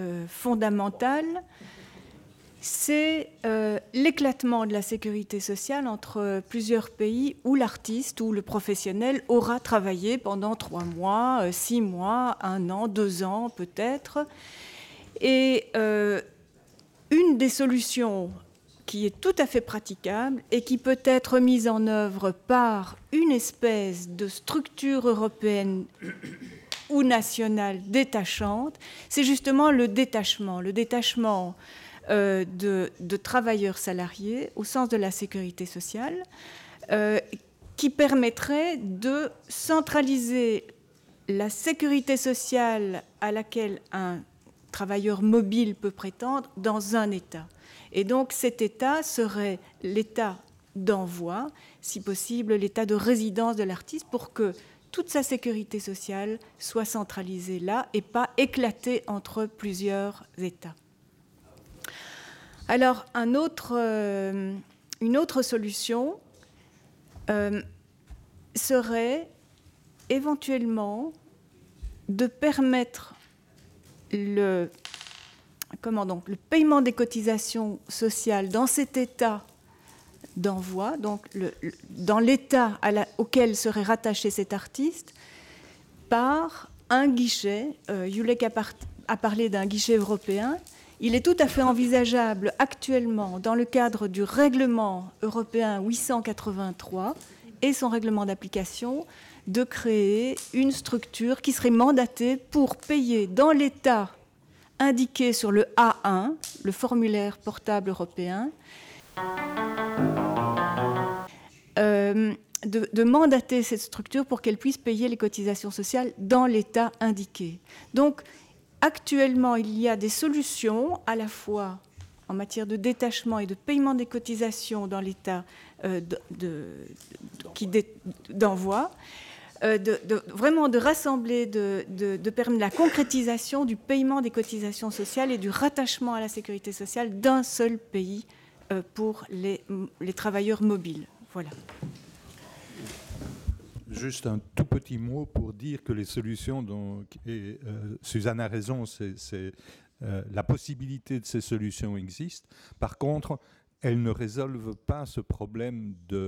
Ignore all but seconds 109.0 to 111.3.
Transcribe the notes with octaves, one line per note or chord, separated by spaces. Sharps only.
F#3
D4
A3
A3
G#1
G#2
A#2
F3
B2
F#3